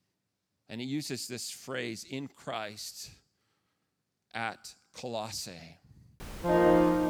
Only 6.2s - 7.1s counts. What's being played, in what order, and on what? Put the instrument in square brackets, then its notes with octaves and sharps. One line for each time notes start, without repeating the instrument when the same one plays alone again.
[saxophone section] F3
D#4
A#3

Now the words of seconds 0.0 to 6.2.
And he uses this phrase, in Christ at Colossae.